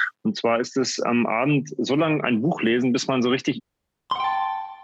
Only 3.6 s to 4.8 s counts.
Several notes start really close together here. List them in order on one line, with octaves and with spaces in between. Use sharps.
C6 F#5 G5 A5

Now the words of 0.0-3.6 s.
Und zwar ist es am Abend so lange ein Buch lesen, bis man so richtig